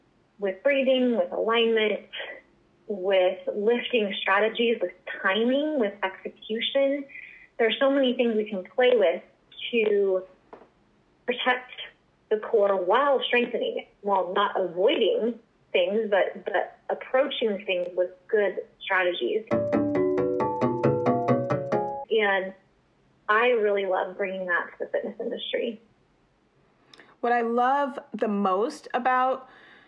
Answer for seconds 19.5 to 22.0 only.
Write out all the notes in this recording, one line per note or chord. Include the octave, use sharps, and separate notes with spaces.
F#2 A2 D5
F#2 A2 D4
F#2 F#4
F#2 B4
G#2 A5
G#2 B2 F4
A2 C#3 B4
G#2 B2 F5
G#2 B2 C#5
D3 F#3 C#5
F3 G#3 G#5